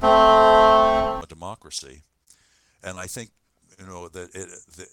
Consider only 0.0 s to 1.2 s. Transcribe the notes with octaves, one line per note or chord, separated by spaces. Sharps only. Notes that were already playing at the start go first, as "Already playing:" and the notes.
A3 C4